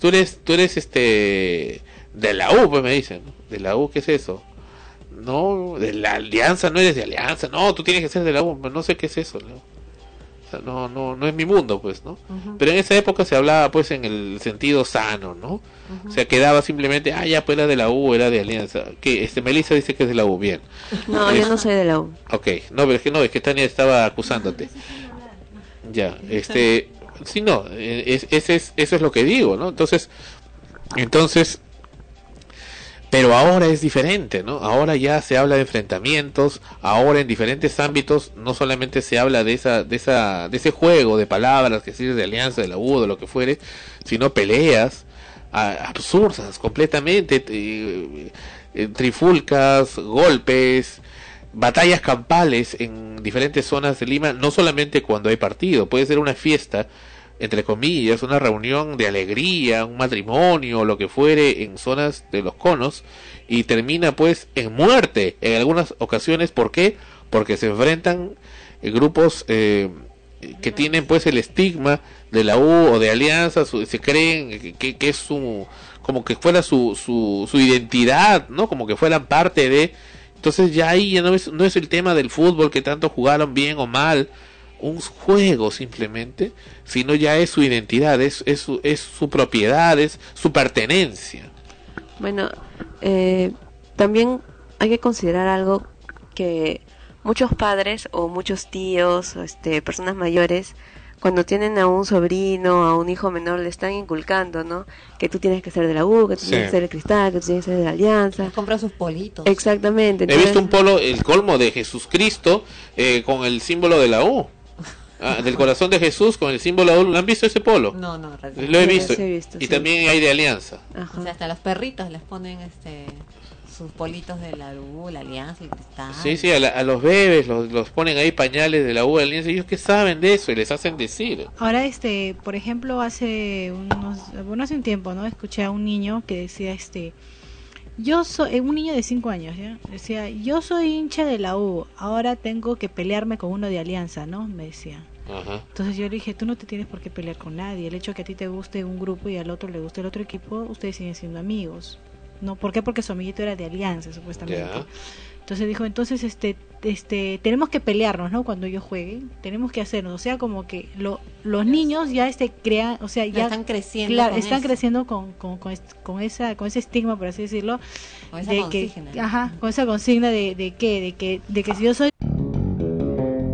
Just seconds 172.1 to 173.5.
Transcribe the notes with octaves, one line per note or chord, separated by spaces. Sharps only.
D1
C#2
F#1
E2
C#2
C3
F1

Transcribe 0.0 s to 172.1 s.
Tú eres, tú eres este, de la U, pues me dicen. ¿de la U qué es eso? No, de la alianza, no eres de alianza, no, tú tienes que ser de la U, no sé qué es eso, ¿no? O sea, no, no, no es mi mundo, pues, ¿no? Pero en esa época se hablaba, pues, en el sentido sano, ¿no? O sea, quedaba simplemente, ah, ya, pues era de la U, era de Alianza. Que este Melissa dice que es de la U, bien. No, yo no soy de la U. Ok, no, pero es que no, es que Tania estaba acusándote. Ya, este, sí, no, eh, es, ese es, eso es lo que digo, ¿no? Entonces, entonces, pero ahora es diferente, ¿no? Ahora ya se habla de enfrentamientos, ahora en diferentes ámbitos no solamente se habla de esa, de esa, de ese juego de palabras que sirve de alianza, de la U, de lo que fuere, sino peleas absurdas completamente, eh, eh, trifulcas, golpes, batallas campales en diferentes zonas de Lima, no solamente cuando hay partido, puede ser una fiesta, entre comillas, una reunión de alegría, un matrimonio, lo que fuere, en zonas de los conos, y termina pues en muerte en algunas ocasiones, ¿por qué? Porque se enfrentan eh, grupos eh, que tienen pues el estigma de la U o de Alianza, se creen que, que- que es su, como que fuera su, su, su identidad, ¿no? Como que fueran parte de... Entonces ya ahí ya no es, no es el tema del fútbol que tanto jugaron bien o mal, un juego simplemente, sino ya es su identidad, es, es, su, es su propiedad, es su pertenencia. Bueno, eh, también hay que considerar algo que muchos padres o muchos tíos o este, personas mayores, cuando tienen a un sobrino, a un hijo menor, le están inculcando, ¿no? Que tú tienes que ser de la U, que tú Sí. tienes que ser de Cristal, que tú tienes que ser de la Alianza. Compra sus politos. Exactamente. He entonces- visto un polo, el colmo de Jesucristo eh, con el símbolo de la U. Ah, del corazón de Jesús con el símbolo de la U. ¿Lo han visto ese polo? No, no, realmente. Lo he visto. sí he visto, y sí. también hay de alianza. O sea, hasta los perritos les ponen este sus politos de la U, la Alianza, el Cristal. Sí, sí, a, la- a los bebés los, los ponen ahí pañales de la U de alianza. Ellos que saben de eso y les hacen decir. Ahora, este, por ejemplo, hace unos, bueno, hace un tiempo, ¿no? Escuché a un niño que decía, este, yo soy, eh, un niño de 5 años, ¿ya? Decía, yo soy hincha de la U, ahora tengo que pelearme con uno de Alianza, ¿no? Me decía. Ajá. Entonces yo le dije, tú no te tienes por qué pelear con nadie. El hecho de que a ti te guste un grupo y al otro le guste el otro equipo, ustedes siguen siendo amigos. ¿No? ¿Por qué? Porque su amiguito era de Alianza, supuestamente. Ya. Entonces dijo, entonces este este tenemos que pelearnos, ¿no? Cuando ellos jueguen, tenemos que hacernos, o sea, como que lo, los niños ya este crean, o sea, Ya ya están creciendo claro, con están eso. creciendo con, con, con, est- con esa con ese estigma, por así decirlo, Con esa de consigna. que ajá, con esa consigna de, de que de que de que si yo soy